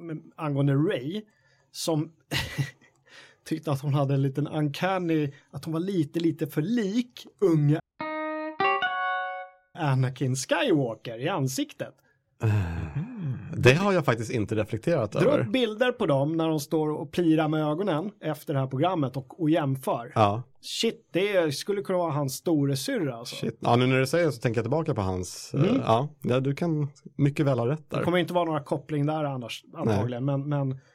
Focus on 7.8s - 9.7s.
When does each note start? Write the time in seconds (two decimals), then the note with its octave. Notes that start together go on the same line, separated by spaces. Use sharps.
8.01 D#4
8.60 G4 C#5
8.82 C#5 F#5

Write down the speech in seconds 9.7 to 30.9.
Anakin Skywalker i ansiktet. Det har jag faktiskt inte reflekterat Dra upp över. bilder på dem när de står och plirar med ögonen efter det här programmet och, och jämför. Ja, Shit, det skulle kunna vara hans storasyrra alltså. shit. Ja, nu när du säger det så tänker jag tillbaka på hans. eh, Mm. ja, ja, du kan mycket väl ha rätt Det där. kommer inte vara några koppling där annars antagligen, men, men